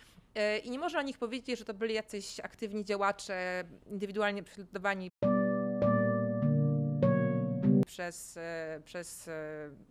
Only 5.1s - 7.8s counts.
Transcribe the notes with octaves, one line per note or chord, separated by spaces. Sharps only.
B2 G3 B3 D5
A#2 G3 A#3 D5
D3 A#3
B2 F#3 A#3 C#5
C#3 G3 B3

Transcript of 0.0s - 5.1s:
E, I nie można o nich powiedzieć, że to byli jacyś aktywni działacze, indywidualnie prześladowani